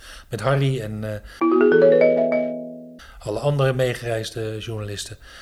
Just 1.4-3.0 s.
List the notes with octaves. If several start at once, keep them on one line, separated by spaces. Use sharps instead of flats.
B3 E4
F#4
B3
G#4
E3 A4
B3 C#5
B4
B3 D#5
B3 E5
B3 D#5